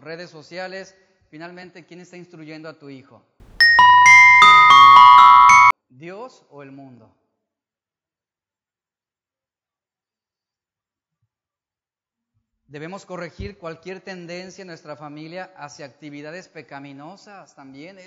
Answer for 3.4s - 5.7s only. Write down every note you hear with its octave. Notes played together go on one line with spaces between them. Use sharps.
A#6
B5
C7
D#6
C#6
B5
E6
C#7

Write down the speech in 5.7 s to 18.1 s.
¿Dios o el mundo? Debemos corregir cualquier tendencia en nuestra familia hacia actividades pecaminosas también.